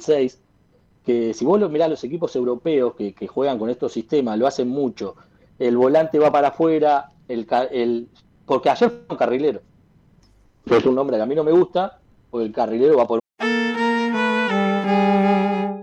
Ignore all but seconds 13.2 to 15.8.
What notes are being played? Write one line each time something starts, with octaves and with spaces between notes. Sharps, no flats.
A#3 A4
A#3 A#4
A3 B4
G3 A4
G3 G#4
G#4